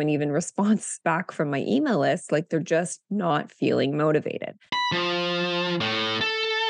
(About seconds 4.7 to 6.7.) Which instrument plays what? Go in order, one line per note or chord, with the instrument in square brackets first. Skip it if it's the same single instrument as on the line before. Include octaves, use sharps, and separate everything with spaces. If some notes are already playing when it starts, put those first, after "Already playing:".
[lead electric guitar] B5
F3
A2
A4